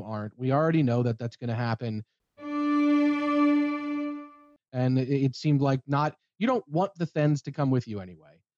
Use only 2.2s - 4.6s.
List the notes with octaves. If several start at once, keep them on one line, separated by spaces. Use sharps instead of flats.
D4 D5